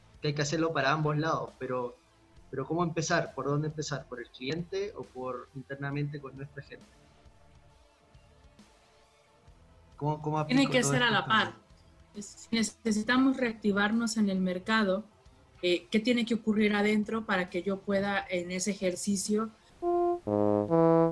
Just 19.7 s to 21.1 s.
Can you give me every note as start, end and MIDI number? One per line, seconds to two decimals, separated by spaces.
19.82 20.13 65
20.27 20.62 44
20.69 21.07 52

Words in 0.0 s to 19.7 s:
que hay que hacerlo para ambos lados, pero pero ¿cómo empezar? ¿Por dónde empezar? ¿Por el cliente o por internamente con nuestra gente? ¿Cómo, Tiene que ser a la par. Si necesitamos reactivarnos en el mercado, eh, ¿qué tiene que ocurrir adentro para que yo pueda en ese ejercicio